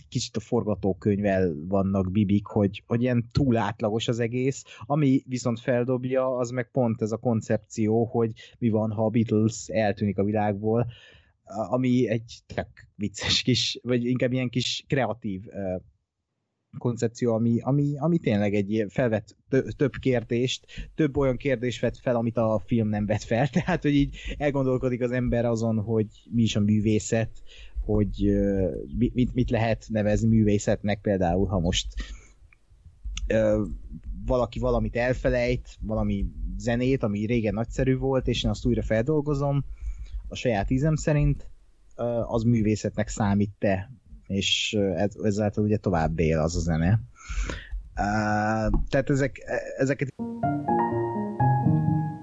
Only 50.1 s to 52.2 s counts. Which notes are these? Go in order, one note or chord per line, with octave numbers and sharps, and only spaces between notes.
A#3
D3 F5
F3 A#3 G#5
A#5
A#2
G#3
C3 G#5
D#3 A#3
D#3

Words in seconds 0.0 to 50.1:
kicsit a forgatókönyvvel vannak bibik, hogy, hogy ilyen túl átlagos az egész, ami viszont feldobja, az meg pont ez a koncepció, hogy mi van, ha a Beatles eltűnik a világból, ami egy tök vicces kis, vagy inkább ilyen kis kreatív ö, koncepció, ami, ami, ami tényleg egy felvet tö- több kérdést, több olyan kérdést vett fel, amit a film nem vett fel, tehát hogy így elgondolkodik az ember azon, hogy mi is a művészet, hogy mit, mit lehet nevezni művészetnek például, ha most valaki valamit elfelejt, valami zenét, ami régen nagyszerű volt, és én azt újra feldolgozom a saját ízem szerint, az művészetnek számít-e, és ezáltal ugye tovább él az a zene. Uh, tehát ezek, ezeket